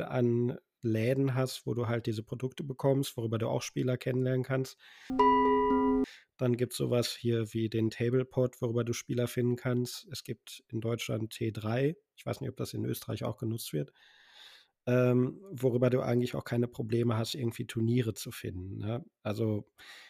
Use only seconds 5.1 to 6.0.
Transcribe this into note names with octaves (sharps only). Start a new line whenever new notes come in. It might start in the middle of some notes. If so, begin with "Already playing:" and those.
Already playing: C4
G#4 B5
G#4
C4